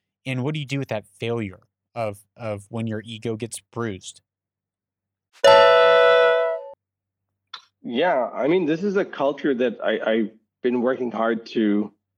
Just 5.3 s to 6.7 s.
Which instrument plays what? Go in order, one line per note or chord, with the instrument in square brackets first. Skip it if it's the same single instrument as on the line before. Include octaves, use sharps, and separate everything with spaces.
[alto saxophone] B4 [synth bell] C#5 A5 [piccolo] E5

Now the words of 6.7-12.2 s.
Yeah, I mean, this is a culture that I, have been working hard to